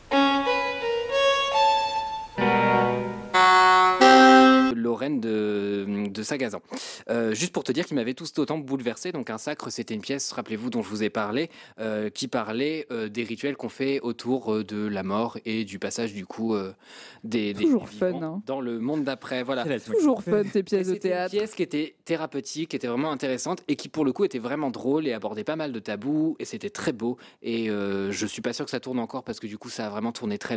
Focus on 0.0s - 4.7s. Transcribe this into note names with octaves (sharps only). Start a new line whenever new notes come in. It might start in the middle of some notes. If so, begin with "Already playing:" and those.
C#4
B4
A#4
C#5
A5
B2 G3 G#3 B3 A#4
F#3
C4 G4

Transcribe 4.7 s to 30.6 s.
Lorraine de, de Sagazan. Euh, juste pour te dire qu'il m'avait tous autant bouleversé. Donc, un sacre, c'était une pièce, rappelez-vous, dont je vous ai parlé, euh, qui parlait euh, des rituels qu'on fait autour euh, de la mort et du passage, du coup, euh, des, Toujours fun, hein. dans le monde d'après. Voilà. Toujours kiffer. Fun, tes pièces de C'était une théâtre. pièce qui était thérapeutique, qui était vraiment intéressante et qui pour le coup était vraiment drôle et abordait pas mal de tabous et c'était très beau et euh, je suis pas sûr que ça tourne encore parce que du coup ça a vraiment tourné très